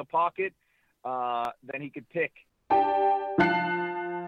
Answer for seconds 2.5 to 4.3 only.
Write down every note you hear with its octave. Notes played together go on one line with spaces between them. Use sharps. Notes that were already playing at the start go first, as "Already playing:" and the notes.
D4 G4 D5 G5 A5
F3 F5 A5 F#6 C7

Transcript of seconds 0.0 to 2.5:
pocket, uh, then he could pick